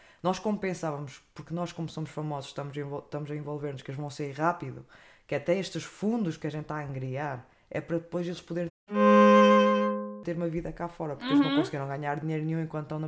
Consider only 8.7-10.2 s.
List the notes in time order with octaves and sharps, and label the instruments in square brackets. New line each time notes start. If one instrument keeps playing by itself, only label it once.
[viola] G#3 C5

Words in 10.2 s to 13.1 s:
ter uma vida cá fora, porque eles não conseguiram ganhar dinheiro nenhum enquanto estão na